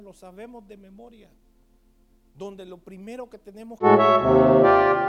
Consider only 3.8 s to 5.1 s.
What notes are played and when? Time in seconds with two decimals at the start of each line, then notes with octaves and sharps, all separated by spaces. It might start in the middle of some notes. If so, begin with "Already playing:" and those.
3.83 A2 G#3 F#4 A4
3.98 C#5 E5
4.20 D#2 C3
4.62 F4 G4 D5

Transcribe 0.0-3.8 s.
lo sabemos de memoria. Donde lo primero que tenemos